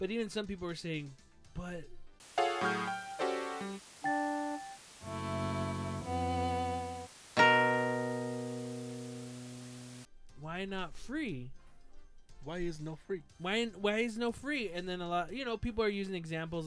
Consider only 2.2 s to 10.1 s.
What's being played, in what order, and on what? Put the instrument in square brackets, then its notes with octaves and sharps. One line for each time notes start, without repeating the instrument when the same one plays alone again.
[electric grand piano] F4 G#4 A4 C#5 F5 F#5
A2 F#3 F#4 G#4 F6 G6
G5
C#4 F#4 G4 A4 C5 D5
G3
[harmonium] D4 [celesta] G5 A6
[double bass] F#1 [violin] A3 E4
[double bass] F2 [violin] B3
[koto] B2 A#4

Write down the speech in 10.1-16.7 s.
why not free? Why is no free? why why is no free and then a lot you know people are using examples